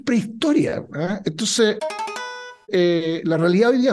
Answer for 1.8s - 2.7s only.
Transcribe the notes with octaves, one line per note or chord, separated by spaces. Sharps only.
D#4
G#4
A4
G#4
B4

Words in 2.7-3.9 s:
eh, la realidad hoy día